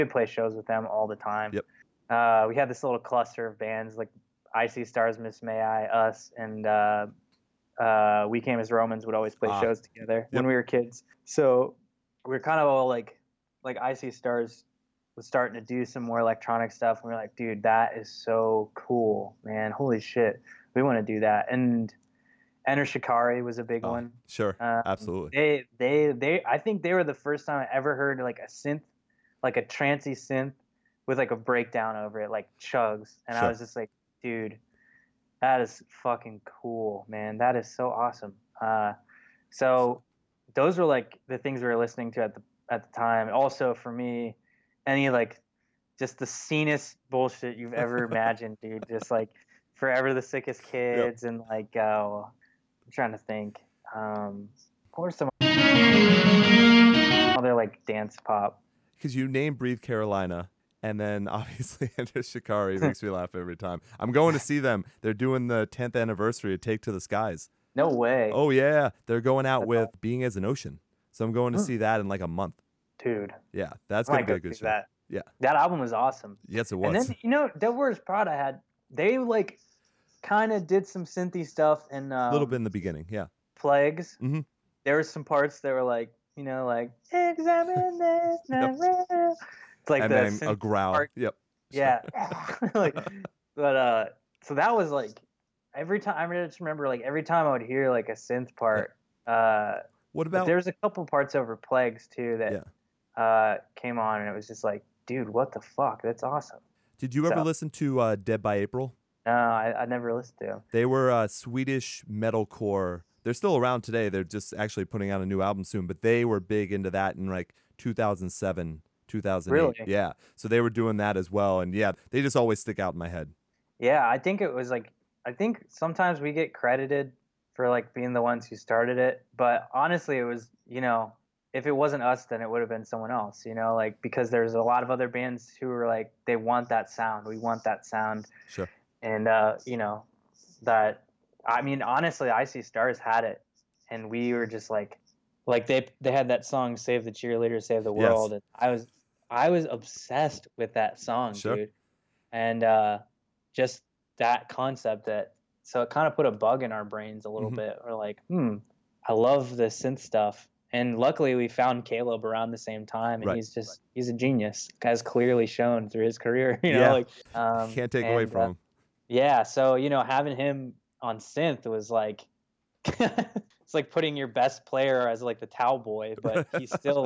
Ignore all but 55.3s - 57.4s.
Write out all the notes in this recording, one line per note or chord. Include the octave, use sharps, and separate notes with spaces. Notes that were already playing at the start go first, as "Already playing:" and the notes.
D#4
C#4
A#3
G#3
F#3
G#3
A#3
D#4
F#4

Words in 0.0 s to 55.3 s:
would play shows with them all the time. Yep. Uh, we had this little cluster of bands like I See Stars, Miss May I, us, and uh, uh, We Came as Romans would always play Ah. shows together when we were kids. So we are kind of all like, like I See Stars was starting to do some more electronic stuff. And we were like, dude, that is so cool, man. Holy shit. We want to do that. And Enter Shikari was a big Oh, one. Sure. Um, Absolutely. They, they, they. I think they were the first time I ever heard like a synth, like a trancy synth, with like a breakdown over it, like chugs, and I was just like, dude, that is fucking cool, man. That is so awesome. Uh, so those were like the things we were listening to at the at the time. Also for me, any like just the scenest bullshit you've ever imagined, dude. Just like forever the sickest kids and like uh, I'm trying to think. Um, what were some